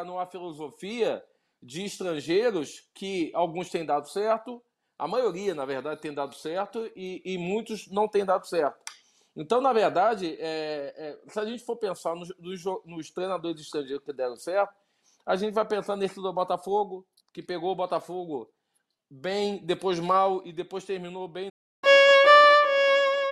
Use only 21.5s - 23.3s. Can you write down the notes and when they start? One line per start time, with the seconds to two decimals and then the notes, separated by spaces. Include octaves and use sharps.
21.85 C#5
22.26 D5
22.65 C#5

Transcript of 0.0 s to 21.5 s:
numa filosofia de estrangeiros que alguns têm dado certo, a maioria, na verdade, tem dado certo e, e muitos não têm dado certo. Então, na verdade, é, é, se a gente for pensar nos, nos, nos, treinadores estrangeiros que deram certo, a gente vai pensar nesse do Botafogo, que pegou o Botafogo bem, depois mal e depois terminou bem